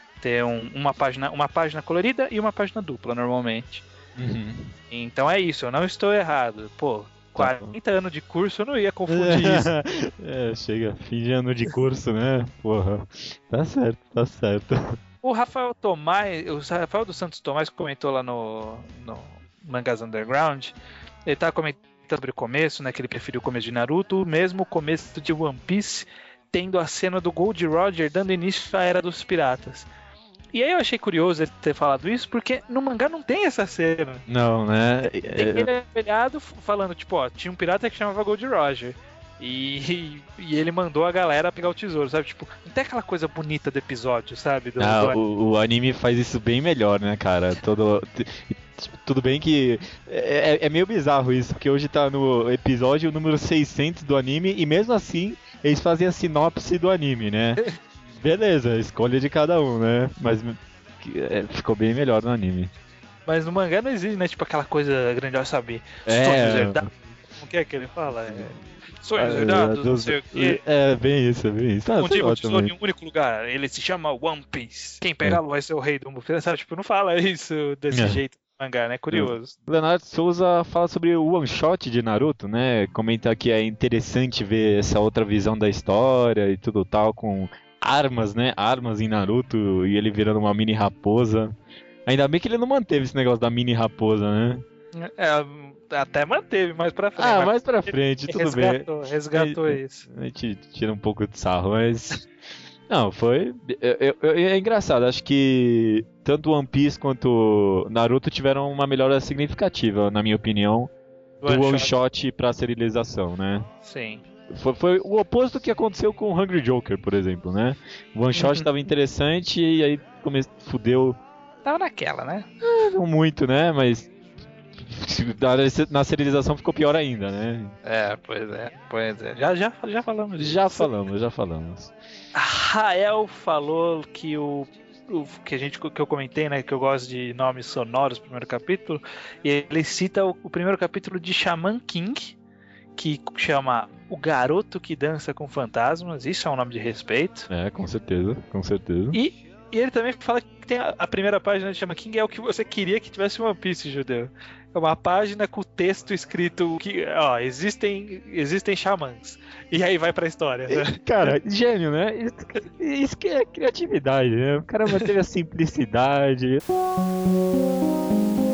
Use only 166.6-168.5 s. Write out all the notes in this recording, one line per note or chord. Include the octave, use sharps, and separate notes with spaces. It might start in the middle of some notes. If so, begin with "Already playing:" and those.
F#4
F#3
F#3
C4
D#4
G#3
C4